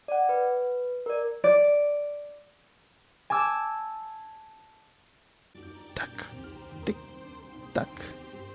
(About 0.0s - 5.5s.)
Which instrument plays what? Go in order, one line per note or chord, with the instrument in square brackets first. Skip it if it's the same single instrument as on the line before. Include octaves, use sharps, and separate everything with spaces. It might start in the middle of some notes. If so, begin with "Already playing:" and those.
[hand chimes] D5 F#5
B4
A#4 D5
[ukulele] D5
[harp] G#5 A5 D6 E6